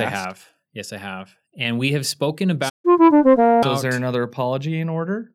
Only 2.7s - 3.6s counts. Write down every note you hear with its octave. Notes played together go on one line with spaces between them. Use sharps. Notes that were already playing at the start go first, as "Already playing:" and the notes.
F4
E4
D4
C4
A#3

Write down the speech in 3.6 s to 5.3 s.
So is there another apology in order?